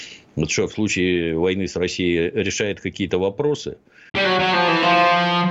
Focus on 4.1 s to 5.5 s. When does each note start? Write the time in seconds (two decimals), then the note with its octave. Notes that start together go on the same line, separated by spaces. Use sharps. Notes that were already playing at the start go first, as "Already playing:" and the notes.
4.15 G3
4.24 F#3
4.39 F#3
4.53 F3
4.68 E3
4.82 F3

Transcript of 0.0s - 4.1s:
Вот что, в случае войны с Россией решает какие-то вопросы–